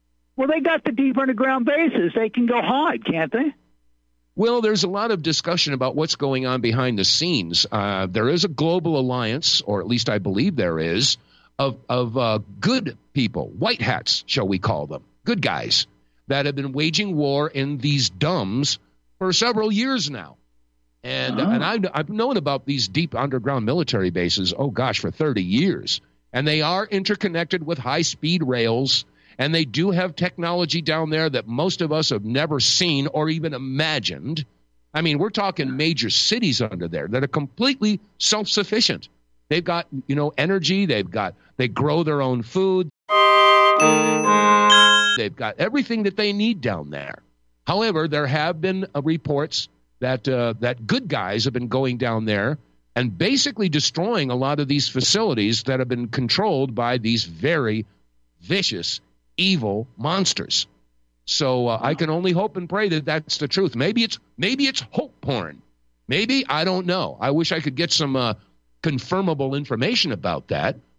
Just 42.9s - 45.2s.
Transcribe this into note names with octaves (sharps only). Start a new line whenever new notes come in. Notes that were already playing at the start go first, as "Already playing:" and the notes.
G4 D#5 C6
D#3 A3 E7
G#3 C5
F6 G#6 G7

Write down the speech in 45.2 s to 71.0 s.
They've got everything that they need down there. However, there have been uh, reports that uh, that good guys have been going down there and basically destroying a lot of these facilities that have been controlled by these very vicious, evil monsters. So uh, I can only hope and pray that that's the truth. Maybe it's maybe it's hope porn. Maybe I don't know. I wish I could get some uh, confirmable information about that.